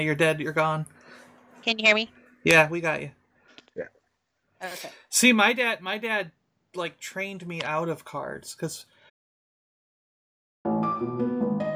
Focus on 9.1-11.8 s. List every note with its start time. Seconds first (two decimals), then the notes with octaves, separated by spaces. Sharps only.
10.65 A1
10.83 D6
11.01 B2
11.19 B3
11.40 G#1
11.60 D#5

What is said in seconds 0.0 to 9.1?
You're dead. You're gone. Can you hear me? Yeah, we got you. Yeah. Okay. See, my dad, my dad, like trained me out of cards because